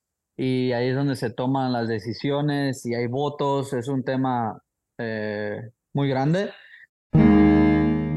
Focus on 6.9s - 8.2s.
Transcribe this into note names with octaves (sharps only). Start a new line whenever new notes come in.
D#2 D#3 G#3 A#3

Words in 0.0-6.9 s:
y ahí es donde se toman las decisiones y hay votos, es un tema eh, muy grande.